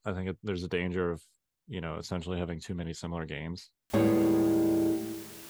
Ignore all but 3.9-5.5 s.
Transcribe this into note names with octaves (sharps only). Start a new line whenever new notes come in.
D#2 A2 G3 G#3 B3 C#5